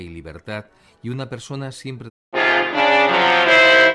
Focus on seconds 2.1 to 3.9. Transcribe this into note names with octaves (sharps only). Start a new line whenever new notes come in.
D#2 G#2 C3 F3 F4 G#4
C#3 D4
C3 F3 F#3
D#2 E4 C5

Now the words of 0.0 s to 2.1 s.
y libertad y una persona siempre